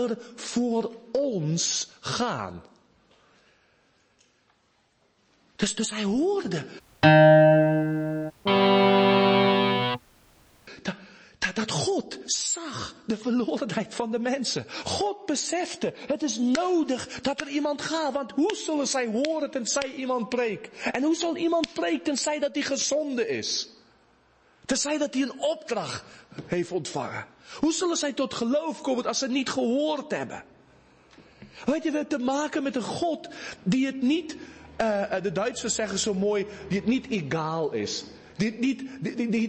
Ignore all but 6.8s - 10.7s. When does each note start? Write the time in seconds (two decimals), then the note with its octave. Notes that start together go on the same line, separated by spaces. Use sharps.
7.03 D#3
8.47 B2 G3 B3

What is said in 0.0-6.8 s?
er voor ons gaan? Dus, dus hij hoorde